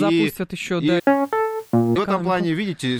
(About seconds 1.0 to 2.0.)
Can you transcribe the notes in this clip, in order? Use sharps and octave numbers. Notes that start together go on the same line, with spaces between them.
C#4
A4
A#2